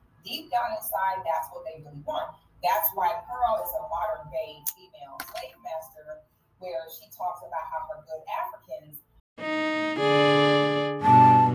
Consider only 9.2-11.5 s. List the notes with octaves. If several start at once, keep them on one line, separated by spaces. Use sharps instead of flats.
D#4
D3 G#4 D5
G2 B2 A5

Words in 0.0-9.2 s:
deep down inside, that's what they really want. That's why Pearl is a modern day female slave master, where she talks about how her good Africans